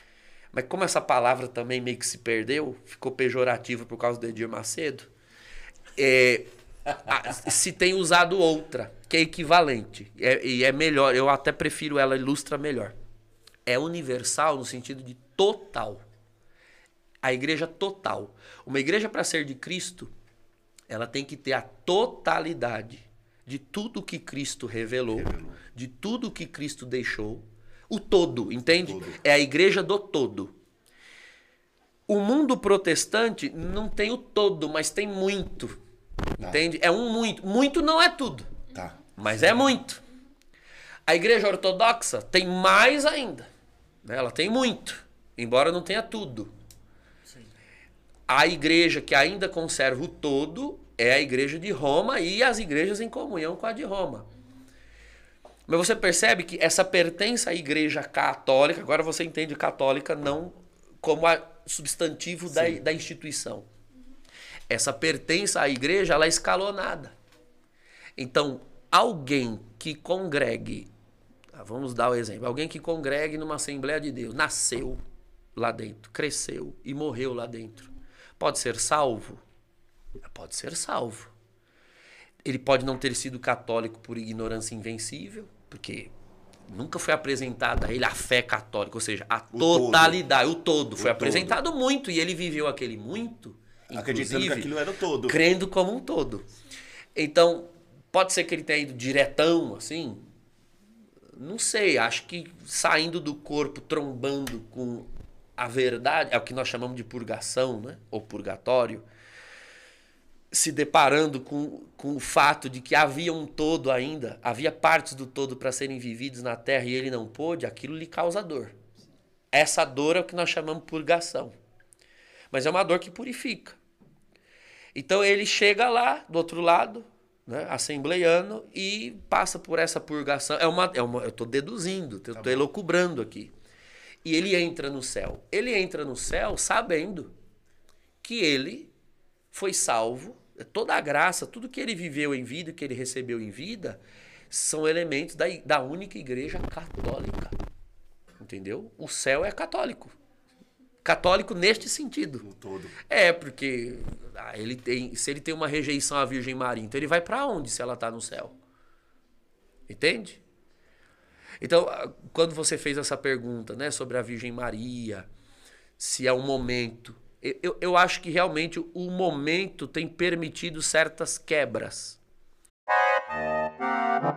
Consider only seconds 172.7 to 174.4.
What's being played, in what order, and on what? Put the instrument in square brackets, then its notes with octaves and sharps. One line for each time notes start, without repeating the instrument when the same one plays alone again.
[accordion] C5 C#5 D#5 F#5 G#5 B5
D#2 D#5 A5
A#3 C4 G4 F5 F#5
D3 E3 F3 C4